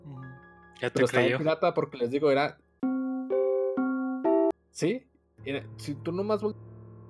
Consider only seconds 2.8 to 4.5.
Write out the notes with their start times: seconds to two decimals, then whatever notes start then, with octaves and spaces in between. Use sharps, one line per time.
2.83 C4
3.30 G4 C5
3.77 C4
4.24 E4 G4 E5 A5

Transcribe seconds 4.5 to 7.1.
Sí, era- si tú nomás vol-